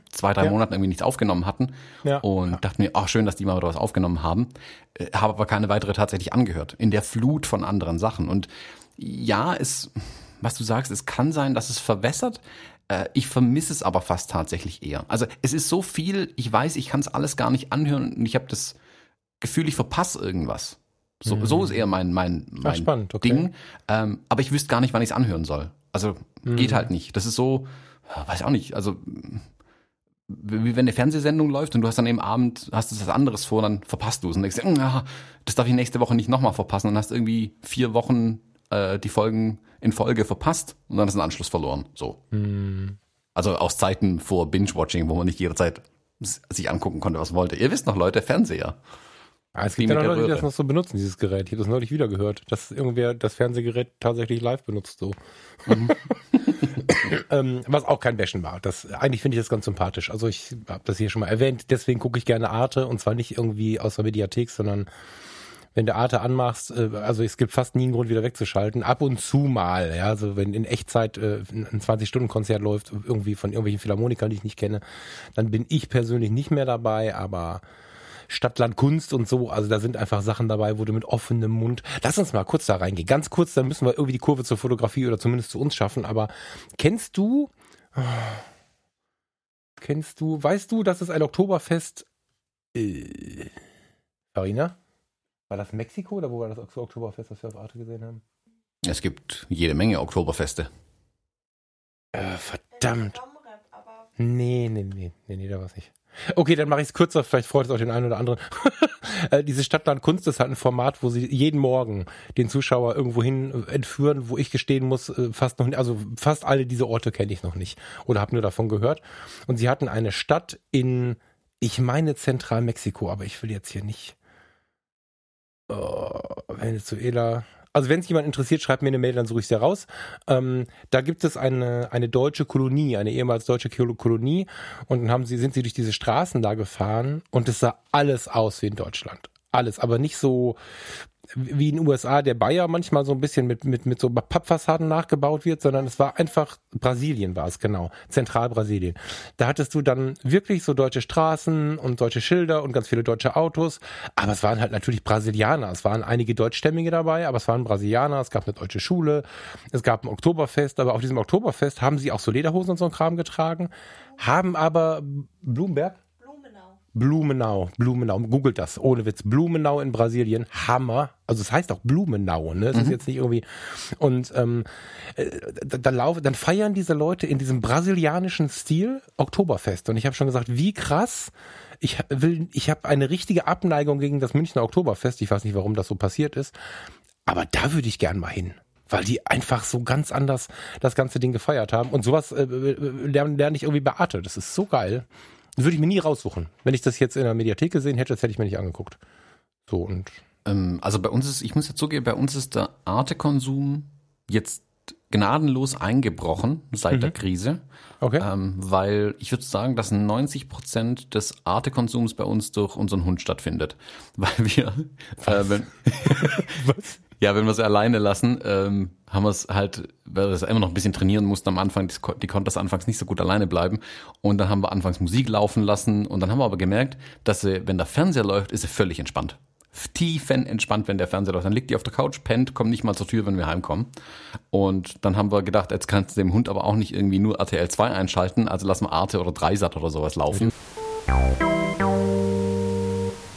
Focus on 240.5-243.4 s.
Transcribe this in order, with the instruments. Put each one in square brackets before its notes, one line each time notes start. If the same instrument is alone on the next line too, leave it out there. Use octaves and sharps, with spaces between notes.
[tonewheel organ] A4
[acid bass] C2 [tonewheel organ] G5
[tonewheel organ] E3 G3 C6 [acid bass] E4
[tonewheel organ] G2 A#4 [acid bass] G3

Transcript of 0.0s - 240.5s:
zwei, drei ja. Monaten irgendwie nichts aufgenommen hatten. Ja. Und ja. dachte mir, oh, schön, dass die mal wieder was aufgenommen haben. Äh, habe aber keine weitere tatsächlich angehört. In der Flut von anderen Sachen. Und ja, es, was du sagst, es kann sein, dass es verwässert. Äh, ich vermisse es aber fast tatsächlich eher. Also es ist so viel, ich weiß, ich kann es alles gar nicht anhören und ich habe das Gefühl, ich verpasse irgendwas. So, mhm. so ist eher mein, mein, mein Ach, spannend, okay. Ding. Ähm, aber ich wüsste gar nicht, wann ich es anhören soll. Also mhm. geht halt nicht. Das ist so, weiß auch nicht, also wie wenn eine Fernsehsendung läuft und du hast dann eben Abend, hast du was anderes vor, dann verpasst du es und denkst, ja, das darf ich nächste Woche nicht nochmal verpassen und hast irgendwie vier Wochen äh, die Folgen in Folge verpasst und dann ist ein Anschluss verloren. So. Mhm. Also aus Zeiten vor Binge-Watching, wo man nicht jederzeit sich angucken konnte, was wollte. Ihr wisst noch, Leute, Fernseher. Ah, es gibt ja noch Leute, die das noch so benutzen, dieses Gerät. Ich habe das neulich wieder gehört, dass irgendwer das Fernsehgerät tatsächlich live benutzt so. Mhm. ähm, was auch kein Bashen war. Das, eigentlich finde ich das ganz sympathisch. Also ich habe das hier schon mal erwähnt, deswegen gucke ich gerne Arte und zwar nicht irgendwie aus der Mediathek, sondern wenn du Arte anmachst, äh, also es gibt fast nie einen Grund, wieder wegzuschalten. Ab und zu mal, ja, also wenn in Echtzeit äh, ein 20-Stunden-Konzert läuft, irgendwie von irgendwelchen Philharmonikern, die ich nicht kenne, dann bin ich persönlich nicht mehr dabei, aber Stadtland Kunst und so. Also da sind einfach Sachen dabei, wo du mit offenem Mund. Lass uns mal kurz da reingehen. Ganz kurz, dann müssen wir irgendwie die Kurve zur Fotografie oder zumindest zu uns schaffen. Aber kennst du, kennst du, weißt du, dass es ein Oktoberfest, äh, Farina? War das Mexiko oder wo war das Oktoberfest, was wir auf Arte gesehen haben? Es gibt jede Menge Oktoberfeste. Äh, verdammt. Nee, nee, nee, nee, nee, da war's nicht. Okay, dann mache ich es kürzer, vielleicht freut es auch den einen oder anderen. Äh, diese Stadtland Kunst ist halt ein Format, wo sie jeden Morgen den Zuschauer irgendwo hin entführen, wo ich gestehen muss, äh, fast noch, also fast alle diese Orte kenne ich noch nicht oder habe nur davon gehört. Und sie hatten eine Stadt in, ich meine Zentralmexiko, aber ich will jetzt hier nicht oh, Venezuela, also wenn es jemand interessiert, schreibt mir eine Mail, dann suche ich es raus. Ähm, da gibt es eine, eine deutsche Kolonie, eine ehemals deutsche Kolonie. Und dann haben sie, sind sie durch diese Straßen da gefahren und es sah alles aus wie in Deutschland. Alles, aber nicht so wie in den USA der Bayer manchmal so ein bisschen mit, mit, mit so Pappfassaden nachgebaut wird, sondern es war einfach, Brasilien war es genau, Zentralbrasilien. Da hattest du dann wirklich so deutsche Straßen und deutsche Schilder und ganz viele deutsche Autos, aber es waren halt natürlich Brasilianer. Es waren einige Deutschstämmige dabei, aber es waren Brasilianer, es gab eine deutsche Schule, es gab ein Oktoberfest, aber auf diesem Oktoberfest haben sie auch so Lederhosen und so ein Kram getragen, haben aber Bloomberg Blumenau, Blumenau, googelt das, ohne Witz. Blumenau in Brasilien, Hammer. Also es heißt auch Blumenau, ne? Es mhm. ist jetzt nicht irgendwie. Und ähm, äh, da, da laufen, dann feiern diese Leute in diesem brasilianischen Stil Oktoberfest. Und ich habe schon gesagt, wie krass. Ich will, ich habe eine richtige Abneigung gegen das Münchner Oktoberfest. Ich weiß nicht, warum das so passiert ist. Aber da würde ich gern mal hin weil die einfach so ganz anders das ganze Ding gefeiert haben. Und sowas äh, äh lerne lern ich irgendwie bei Arte. Das ist so geil. Würde ich mir nie raussuchen. Wenn ich das jetzt in der Mediathek gesehen hätte, das hätte ich mir nicht angeguckt. So und. Ähm, also bei uns ist, ich muss jetzt zugeben, bei uns ist der Arte-Konsum jetzt gnadenlos eingebrochen seit mhm. der Krise. Okay. Ähm, weil ich würde sagen, dass 90 Prozent des Arte-Konsums bei uns durch unseren Hund stattfindet. Weil wir, äh, wenn, Was? Ja, wenn wir sie alleine lassen, ähm, haben wir es halt, weil wir es immer noch ein bisschen trainieren mussten am Anfang, die, die konnte das anfangs nicht so gut alleine bleiben. Und dann haben wir anfangs Musik laufen lassen und dann haben wir aber gemerkt, dass sie, wenn der Fernseher läuft, ist sie völlig entspannt tiefen entspannt, wenn der Fernseher läuft. Dann liegt die auf der Couch, pennt, kommt nicht mal zur Tür, wenn wir heimkommen. Und dann haben wir gedacht, jetzt kannst du dem Hund aber auch nicht irgendwie nur RTL 2 einschalten, also lassen wir Arte oder Dreisat oder sowas laufen.